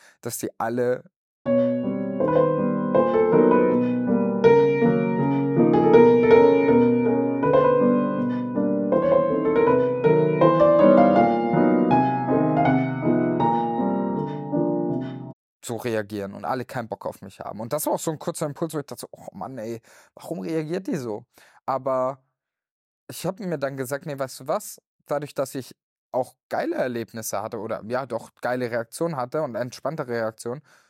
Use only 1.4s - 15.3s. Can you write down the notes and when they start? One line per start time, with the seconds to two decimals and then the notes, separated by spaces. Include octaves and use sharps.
1.46 B2 C#5
1.83 G3 C4
2.20 D#3 C5
2.28 B4
2.35 C5
2.58 G3 B3
2.95 A#2 C5
3.14 A4
3.32 F#3 B3 D#4 A#4
3.51 B4
3.70 B2
4.07 G3 A#3
4.44 C#3 A#4
4.81 F#3 A#3
5.19 C#3
5.56 F3 A#3 D#4
5.73 G#4
5.84 A4
5.93 B2 A#4
6.23 A4
6.30 G#3 C#4 A#4
6.68 B2 A#4
7.05 G#3 C#4 A#4
7.42 D3 B4
7.53 C5
7.64 B4
7.80 G3 B3 D4
8.17 B2
8.55 G3 A#3 D4
8.92 E3 C5
9.02 C#5
9.12 C5
9.29 A3 C4 D#4
9.45 A4
9.56 A#4
9.67 C3 B4
10.04 D#3 F#3 A3 A#4
10.41 E3 C5
10.60 D5
10.79 G3 B3 D#4 C#5
10.97 F5
11.16 A#2 F5
11.53 F#3 B3 D#4
11.90 C3 G#5
12.28 D#3 G#3 C4 D#4
12.57 F5
12.65 C3 F#5
13.02 F3 G#3 B3 D#4
13.40 A#2 A#5
13.78 G3 C4
14.15 D3
14.52 F3 A#3 D4
14.89 C3